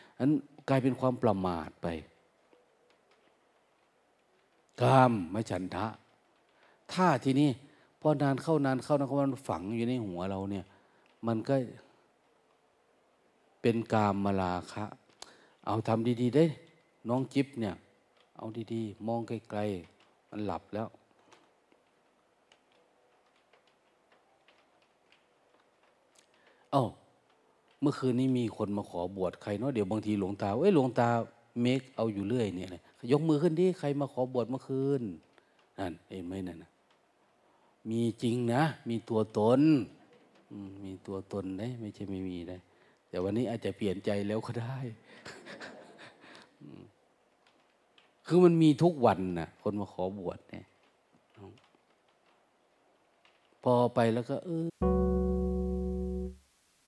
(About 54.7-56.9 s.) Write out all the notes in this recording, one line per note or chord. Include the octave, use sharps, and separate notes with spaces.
C#2 F#3 F#4 B4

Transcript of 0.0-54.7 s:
นั้นกลายเป็นความประมาทไปกามไม่ฉันทะถ้าทีนี้พอนานเข้านานเข้านานเข้ามันฝังอยู่ในหัวเราเนี่ยมันก็เป็นกามมาลาคะเอาทำดีๆได้น้องจิ๊บเนี่ยเอาดีๆ มองไกลๆ มันหลับแล้วเอา้าเมื่อคืนนี้มีคนมาขอบวชใครเนาะเดี๋ยวบางทีหลวงตาเอ้ยหลวงตาเมคเอาอยู่เรื่อยเนี่ยยกมือขึ้นดิใครมาขอบวชเมื่อคืนนั่นเห็นไหมนั่นะมีจริงนะ มีตัวตนมีตัวตนได้ไม่ใช่ไม่มีได้แต่วันนี้อาจจะเปลี่ยนใจแล้วก็ได้คือมันมีทุกวันนะคนมาขอบวชเนี่ยพอไปแล้วก็ เอ